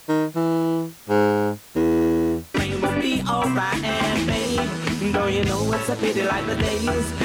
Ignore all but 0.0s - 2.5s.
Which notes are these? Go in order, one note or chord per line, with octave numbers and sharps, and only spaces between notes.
D#3
E3
G#2
E2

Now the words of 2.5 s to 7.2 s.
rain will be alright, and babe, though you know it's a pity like the days